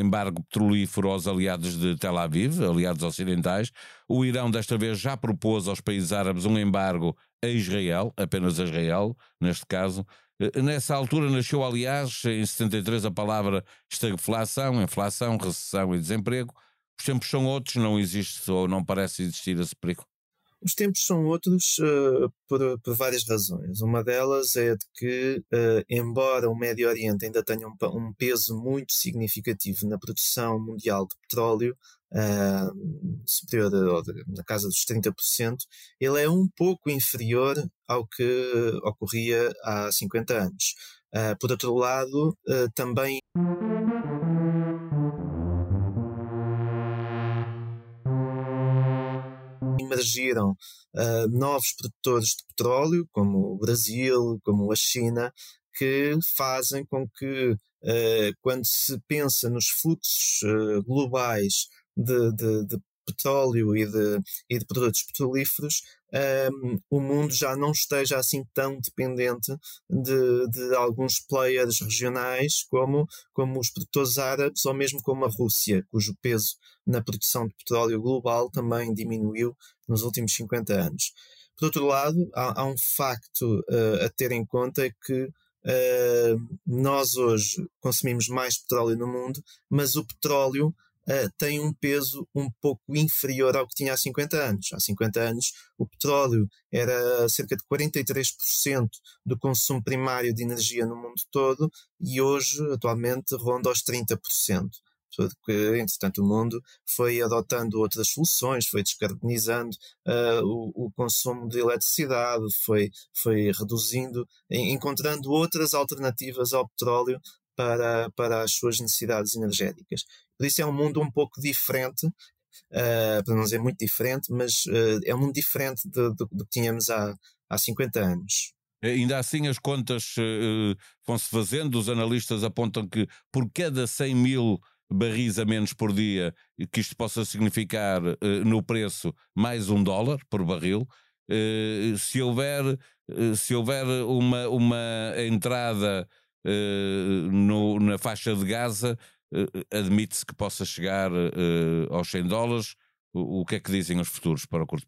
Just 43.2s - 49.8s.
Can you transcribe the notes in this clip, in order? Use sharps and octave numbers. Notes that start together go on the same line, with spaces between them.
F3
A3
A#3
D3
E3
D3
F2
E2
F2
G2
A#2
C3
C3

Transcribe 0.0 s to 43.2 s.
embargo petrolífero aos aliados de Tel Aviv, aliados ocidentais. O Irão, desta vez, já propôs aos países árabes um embargo a Israel, apenas a Israel, neste caso. Eh, nessa altura nasceu, aliás, em 73, a palavra estagflação, inflação, recessão e desemprego. Os tempos são outros, não existe ou não parece existir esse perigo. Os tempos são outros uh, por, por, várias razões. Uma delas é de que, uh, embora o Médio Oriente ainda tenha um, um, peso muito significativo na produção mundial de petróleo, uh, superior a, na casa dos 30%, ele é um pouco inferior ao que ocorria há 50 anos. por outro lado, também